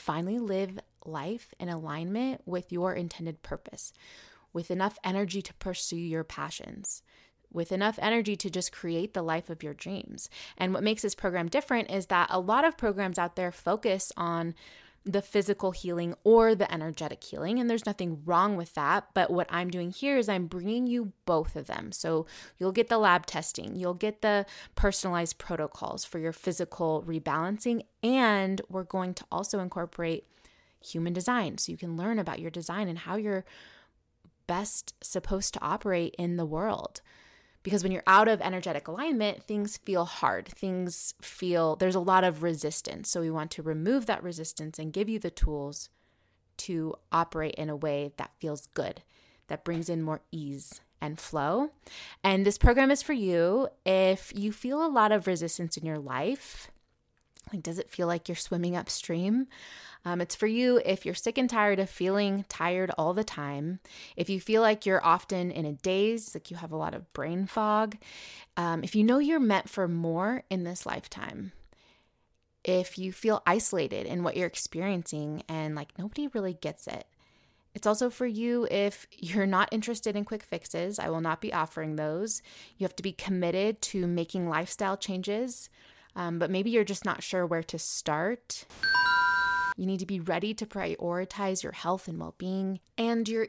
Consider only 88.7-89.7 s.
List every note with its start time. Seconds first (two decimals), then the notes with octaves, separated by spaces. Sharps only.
88.83 G6
88.95 B5
89.06 F6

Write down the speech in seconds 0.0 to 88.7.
finally live life in alignment with your intended purpose, with enough energy to pursue your passions, with enough energy to just create the life of your dreams. And what makes this program different is that a lot of programs out there focus on the physical healing or the energetic healing. And there's nothing wrong with that. But what I'm doing here is I'm bringing you both of them. So you'll get the lab testing, you'll get the personalized protocols for your physical rebalancing. And we're going to also incorporate human design so you can learn about your design and how you're best supposed to operate in the world because when you're out of energetic alignment, things feel hard. Things feel there's a lot of resistance. So we want to remove that resistance and give you the tools to operate in a way that feels good, that brings in more ease and flow. And this program is for you if you feel a lot of resistance in your life. Like, does it feel like you're swimming upstream? Um, it's for you if you're sick and tired of feeling tired all the time, if you feel like you're often in a daze, like you have a lot of brain fog, um, if you know you're meant for more in this lifetime, if you feel isolated in what you're experiencing and like nobody really gets it, It's also for you if you're not interested in quick fixes. I will not be offering those. You have to be committed to making lifestyle changes, um, but maybe you're just not sure where to start.